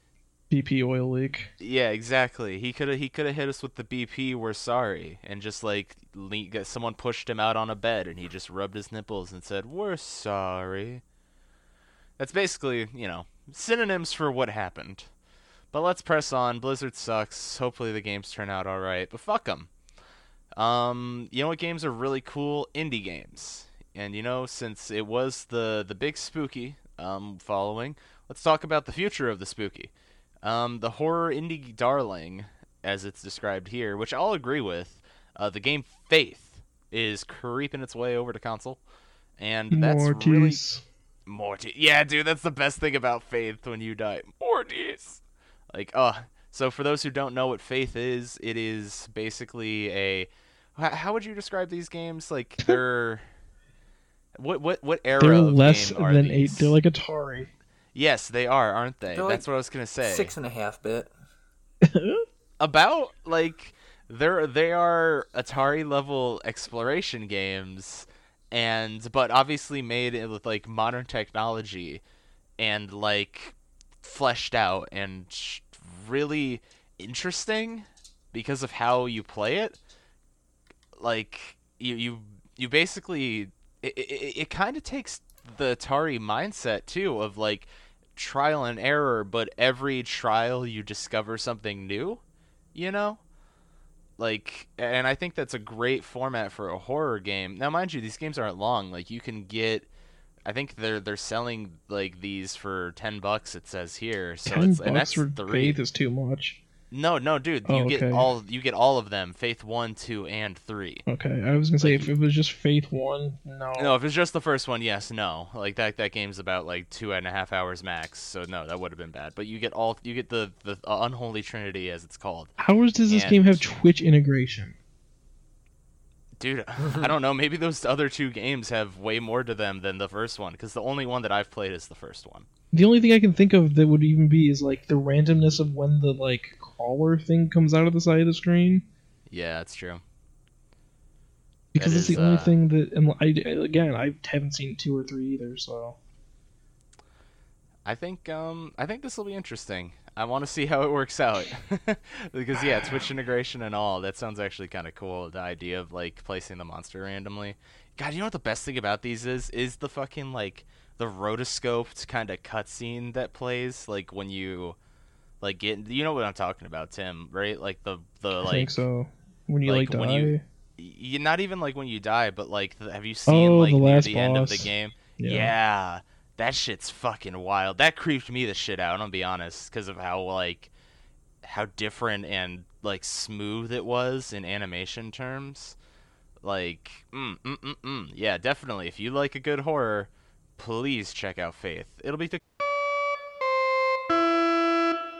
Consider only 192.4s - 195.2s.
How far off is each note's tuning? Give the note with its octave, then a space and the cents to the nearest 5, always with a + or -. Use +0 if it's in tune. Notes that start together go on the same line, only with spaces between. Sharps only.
D5 -40
C5 +5
E4 +25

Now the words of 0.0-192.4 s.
BP oil leak. Yeah, exactly. He could have he could have hit us with the BP. We're sorry, and just like le- someone pushed him out on a bed, and he just rubbed his nipples and said, "We're sorry." That's basically you know synonyms for what happened. But let's press on. Blizzard sucks. Hopefully the games turn out all right. But fuck them. Um, you know what games are really cool? Indie games. And you know, since it was the the big spooky um following, let's talk about the future of the spooky. Um, the horror indie darling, as it's described here, which I'll agree with, uh, the game Faith is creeping its way over to console, and that's really Mortis. Morty. Yeah, dude, that's the best thing about Faith when you die. Mortis. Like, uh, so for those who don't know what Faith is, it is basically a. How would you describe these games? Like they're. What what what era? They're of less game are than these? eight. They're like Atari. yes, they are, aren't they? They're like That's what I was gonna say. Six and a half bit. about like they're they are Atari level exploration games and but obviously made with like modern technology and like fleshed out and sh- really interesting because of how you play it. Like you you you basically it, it, it kind of takes the Atari mindset too of like trial and error but every trial you discover something new you know? Like and i think that's a great format for a horror game. Now mind you these games aren't long. Like you can get i think they're they're selling like these for 10 bucks it says here so Ten it's and that's for three Faith is too much. no no dude you Oh, get all you get all of them faith 1 2 and 3 Okay, I was gonna say if it was just Faith one, no. no if it's just the first one yes no like that that game's about like two and a half hours max so no that would have been bad but you get all you get the the uh, unholy trinity as it's called How does this And- game have Twitch integration? Dude, I don't know. Maybe those other two games have way more to them than the first one, because the only one that I've played is the first one. The only thing I can think of that would even be is like the randomness of when the like crawler thing comes out of the side of the screen. Yeah, that's true. Because That it's the only uh, thing that, and I again, I haven't seen two or three either. So I think um I think this will be interesting. I want to see how it works out, because yeah, Twitch integration and all that sounds actually kind of cool. The idea of like placing the monster randomly. God, you know what the best thing about these is? Is the fucking like the rotoscoped kind of cutscene that plays like when you like get you know what I'm talking about, Tim, right? Like the the I like think so. When you like, like, when die, you- you not even like when you die, but like the, have you oh, seen Oh, like the near last the end of the game? Yeah. Yeah. That shit's fucking wild. That creeped me the shit out. I'm gonna be honest, because of how like how different and like smooth it was in animation terms. Like, mm, mm, mm, mm. yeah, definitely. If you like a good horror, please check out Faith. It'll be to